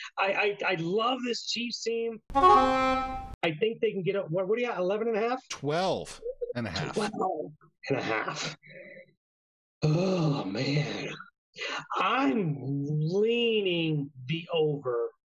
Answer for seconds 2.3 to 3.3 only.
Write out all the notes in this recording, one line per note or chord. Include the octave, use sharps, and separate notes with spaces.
C#4
F#4
G#4
C4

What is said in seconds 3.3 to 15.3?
I think they can get up. What, what do you got? 11 and a half? 12 and a half. 12 and a half. Oh, man. I'm leaning the over